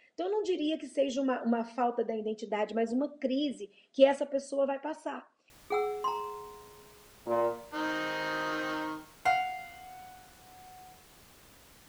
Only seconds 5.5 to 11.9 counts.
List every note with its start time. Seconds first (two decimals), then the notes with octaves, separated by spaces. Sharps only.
5.70 G#4 F#5 E6
6.04 A#5 C6
7.26 A#2
7.74 D#3 C4 D#4
9.25 F5 F#5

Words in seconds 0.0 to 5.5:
Então eu não diria que seja uma, uma falta da identidade, mas uma crise que essa pessoa vai passar.